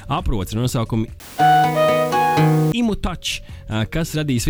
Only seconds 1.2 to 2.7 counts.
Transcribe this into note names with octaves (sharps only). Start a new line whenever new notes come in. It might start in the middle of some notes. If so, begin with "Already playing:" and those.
D#3 F#5
B3
D#5
B3
F#4 G#5
D#3